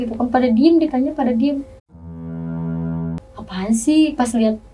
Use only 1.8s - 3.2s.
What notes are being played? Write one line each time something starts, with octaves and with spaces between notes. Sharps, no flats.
E2